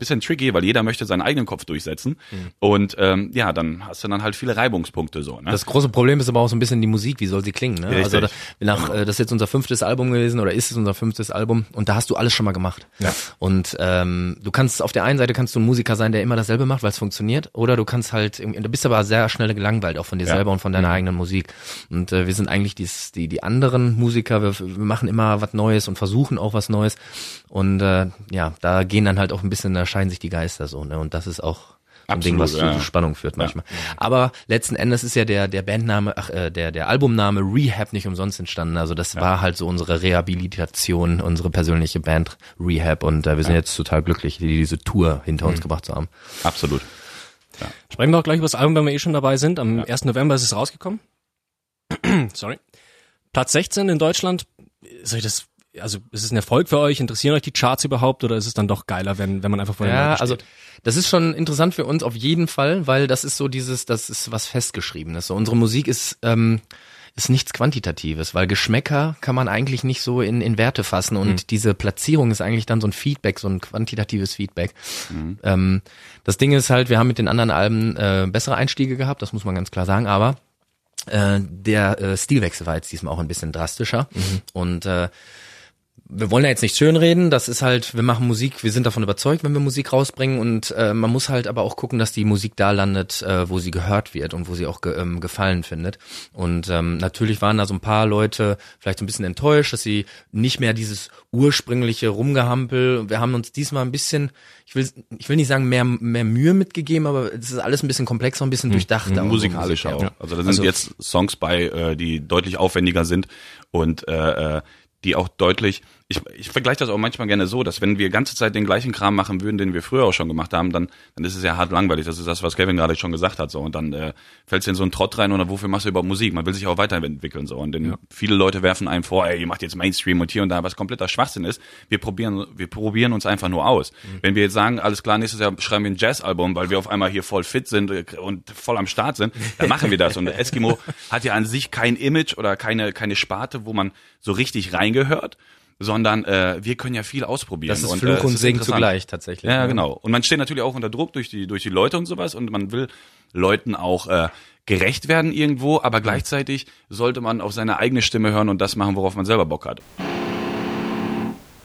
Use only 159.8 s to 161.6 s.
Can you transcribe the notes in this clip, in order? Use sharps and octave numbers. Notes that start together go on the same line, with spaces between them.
F#3 A3 C4 C#4 F4 G#4